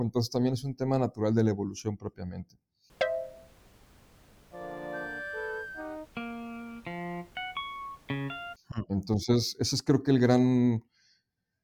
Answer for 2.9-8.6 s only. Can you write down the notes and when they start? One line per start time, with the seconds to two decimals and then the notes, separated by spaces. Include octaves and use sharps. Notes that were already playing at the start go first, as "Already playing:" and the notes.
3.01 C5 D#5 E5
4.53 D3 F3 A#3 D4 D5
4.93 G6
5.34 A4 B4
5.76 D#4 G4 F#5
6.17 A#3
6.87 F3
7.37 F#5
7.57 C#6
8.10 C#3
8.30 F5